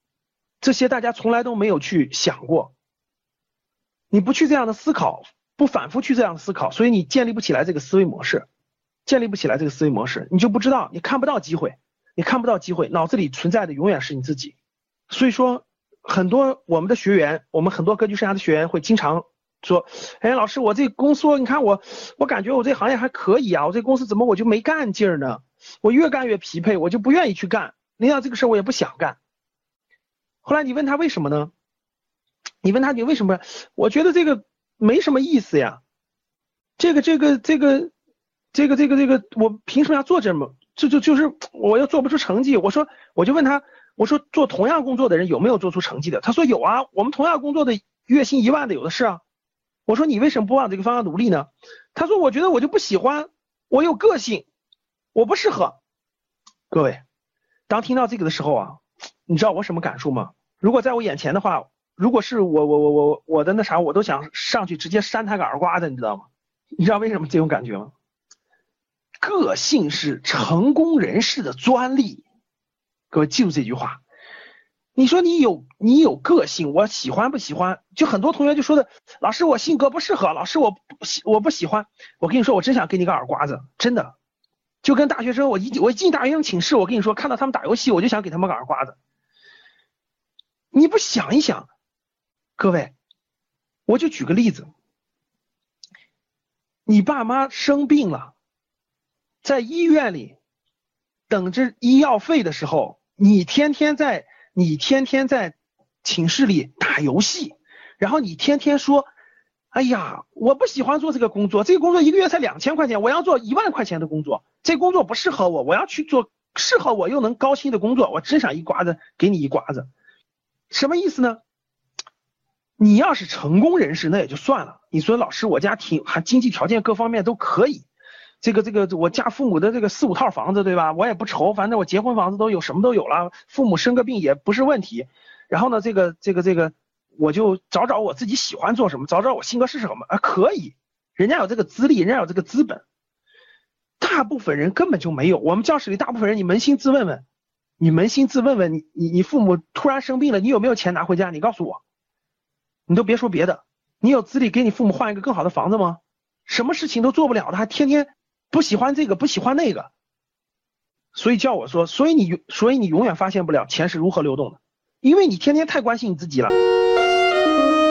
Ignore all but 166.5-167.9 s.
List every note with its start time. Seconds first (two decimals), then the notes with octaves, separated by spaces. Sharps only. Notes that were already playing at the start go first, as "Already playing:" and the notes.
Already playing: F#4 A#4
166.96 F5
167.33 F#4 D#5
167.46 D#4
167.58 C#4
167.70 D#4